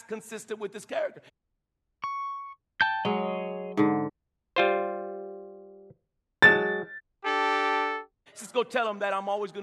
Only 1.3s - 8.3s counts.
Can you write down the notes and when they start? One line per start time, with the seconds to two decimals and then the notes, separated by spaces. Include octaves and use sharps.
2.04 C#6
2.81 G5 A5 G6
3.05 F#3 G#3 G#4 C#5 D#5
3.77 G#2 D3
4.56 G3 F4 C5
6.42 F#3 G#3 A5 A6
7.25 D4 G4 A4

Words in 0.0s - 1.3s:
consistent with his character.